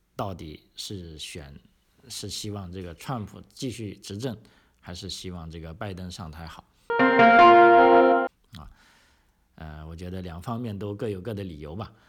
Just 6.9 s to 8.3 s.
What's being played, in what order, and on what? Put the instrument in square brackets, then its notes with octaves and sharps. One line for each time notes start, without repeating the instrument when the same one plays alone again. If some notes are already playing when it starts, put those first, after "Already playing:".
Already playing: [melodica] A#4
[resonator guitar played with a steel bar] C4 [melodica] F5
[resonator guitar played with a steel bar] A#3
[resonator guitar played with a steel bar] F4 [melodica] A#4
[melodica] C4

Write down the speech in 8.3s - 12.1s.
啊，呃，我觉得两方面都各有各的理由吧，